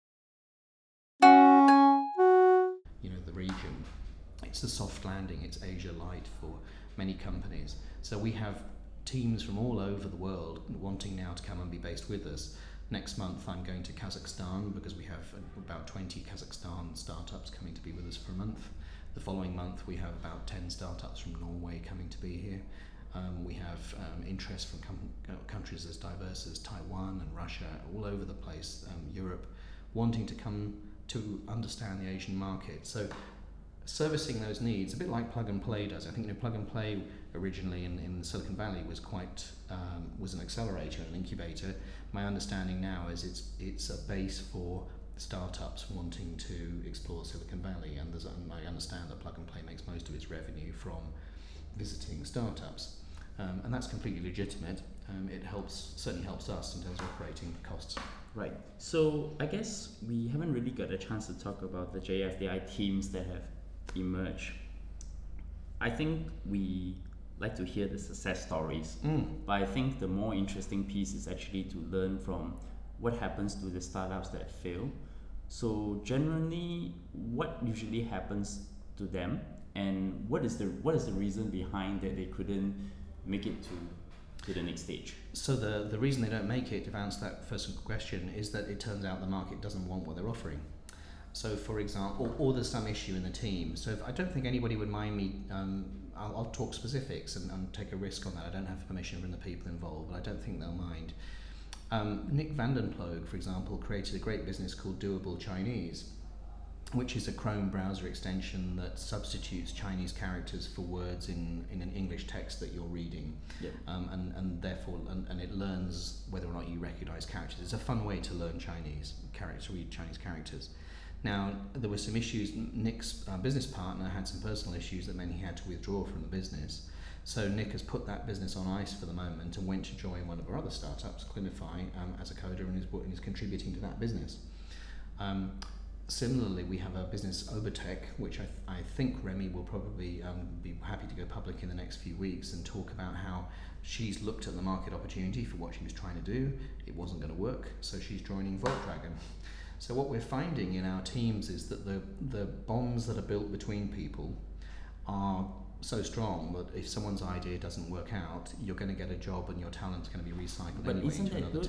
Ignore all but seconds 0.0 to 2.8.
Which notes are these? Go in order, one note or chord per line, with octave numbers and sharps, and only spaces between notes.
C#4 F#4
G#5
F#4